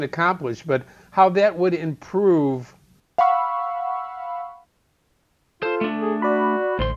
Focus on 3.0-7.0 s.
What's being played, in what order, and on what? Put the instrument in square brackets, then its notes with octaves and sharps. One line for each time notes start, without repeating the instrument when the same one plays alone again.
[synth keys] F5 F#5 B5 C#6 E6
[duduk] F4 [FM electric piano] A4 [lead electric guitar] C5
[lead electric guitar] A3 D4
[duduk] G#4
[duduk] F#4 [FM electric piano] D5 B5
[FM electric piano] A1 [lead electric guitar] D2 C6 [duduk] C5